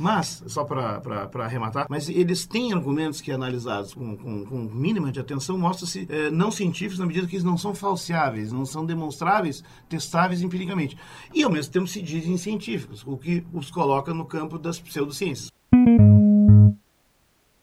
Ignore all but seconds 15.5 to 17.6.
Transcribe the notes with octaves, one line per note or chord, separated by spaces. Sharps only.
B3
A#3
G#2 G#3
G#2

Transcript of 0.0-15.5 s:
Mas, só para arrematar, mas eles têm argumentos que, analisados com, com, com mínima de atenção, mostram-se eh, não científicos na medida que eles não são falseáveis, não são demonstráveis, testáveis empiricamente. E, ao mesmo tempo, se dizem científicos, o que os coloca no campo das pseudociências.